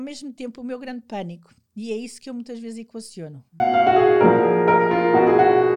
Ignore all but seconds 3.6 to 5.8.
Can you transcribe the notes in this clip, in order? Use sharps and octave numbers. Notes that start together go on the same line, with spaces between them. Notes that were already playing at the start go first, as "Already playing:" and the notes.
Already playing: B2 F5 F#5
F5
F#4
G#4
A#2 F3 A#4
G#4
A#4
F4
B2 F#4
G#4
F#4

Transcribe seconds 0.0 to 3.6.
mesmo tempo o meu grande pânico, e é isso que eu muitas vezes equaciono,